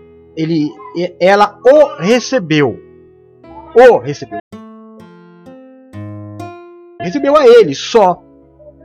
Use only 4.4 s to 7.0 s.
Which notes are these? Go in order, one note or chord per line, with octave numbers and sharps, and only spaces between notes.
A3
F3
C4
G#2
F4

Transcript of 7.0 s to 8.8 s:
Recebeu a ele só.